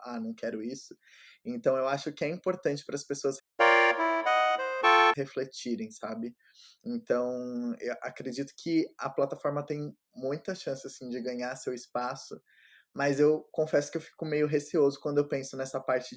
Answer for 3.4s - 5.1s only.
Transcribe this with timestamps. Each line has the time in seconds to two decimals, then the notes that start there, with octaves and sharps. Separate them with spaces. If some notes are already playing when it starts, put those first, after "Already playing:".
3.60 F4 A#4 C#5 D5 F5 G5
3.98 E4
4.26 D#5 F#5
4.59 C5
4.83 F4 A4 G5 A5 C#6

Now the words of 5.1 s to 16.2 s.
refletirem, sabe? Então eu acredito que a plataforma tem muita chance assim de ganhar seu espaço, mas eu confesso que eu fico meio receoso quando eu penso nessa parte